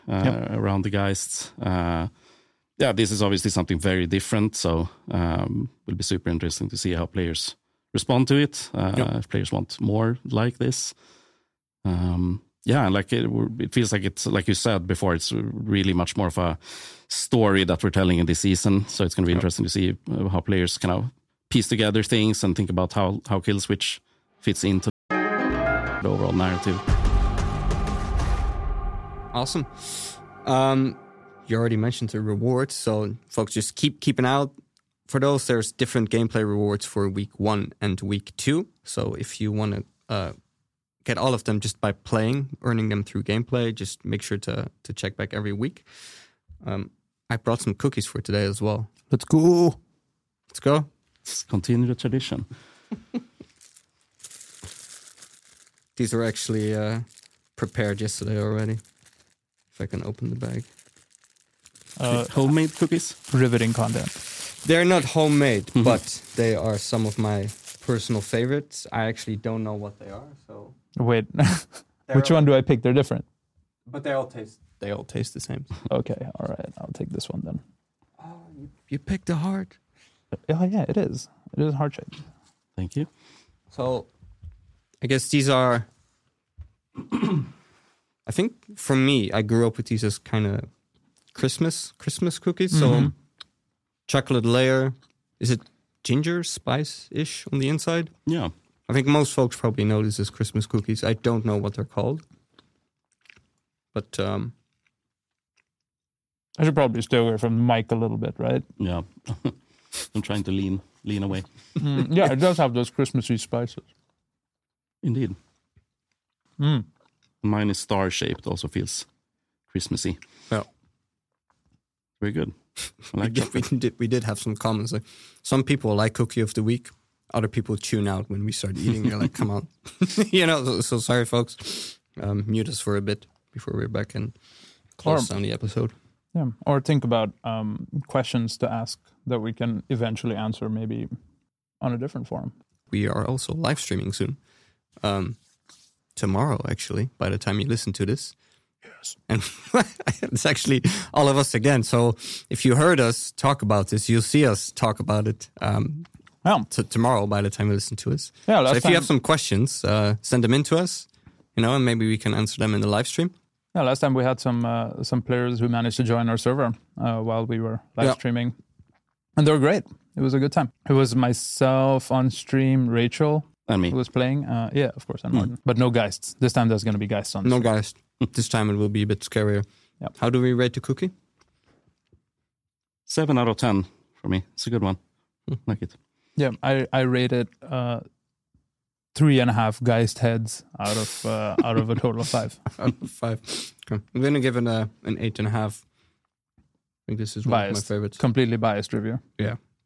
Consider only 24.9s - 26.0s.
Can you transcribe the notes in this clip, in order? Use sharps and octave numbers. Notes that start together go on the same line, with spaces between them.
F#3 D#4 F#4 G#4 G5
G#3
E3 B3 C4 D#4
A#1 A2 C3 E4
C4 F5
G2 B2 G#3